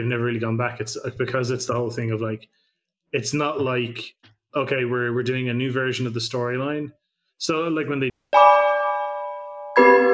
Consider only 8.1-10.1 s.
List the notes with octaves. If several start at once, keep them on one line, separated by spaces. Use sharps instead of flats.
D5 G#5 B5 D6
C4 G4 B4 B5 G#6